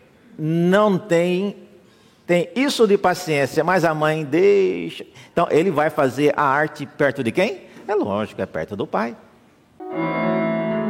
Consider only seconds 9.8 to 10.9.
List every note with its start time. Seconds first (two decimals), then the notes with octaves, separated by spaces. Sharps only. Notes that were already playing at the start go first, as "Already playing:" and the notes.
Already playing: D#4 F#4
9.92 E3 C#4 E4
10.02 C4 D#4
10.12 A3 C#4
10.22 F#3 A3
10.59 A3
10.71 G#3